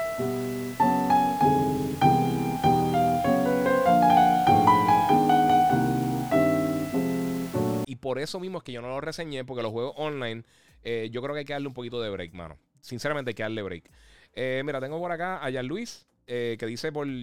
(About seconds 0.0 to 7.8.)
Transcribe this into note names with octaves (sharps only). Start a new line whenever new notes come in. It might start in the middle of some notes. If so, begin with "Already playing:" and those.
Already playing: E5
B2 G3 B3
C#3 F#3 B3 A5
G#5
G1 F2 C3 D#3 G#3 G#5
C2 C3 E3 G#3 B3 G5
E2 B2 G3 B3 D#4 G5
F5
C#3 F#3 B3 C#5
B4
C5
D3 F3 A#3 F5
G#5
G5
F#5
A#1 G#2 F3 A3 G5
B5
G#5
D#3 G#3 B3 D4 G5
F#5
F#5
C2 C3 D#3 G3 A#3 F#5
G2 D#3 G3 C4 E5
C3 F3 G#3 C4
A#2 F#3 A3 D4 F#4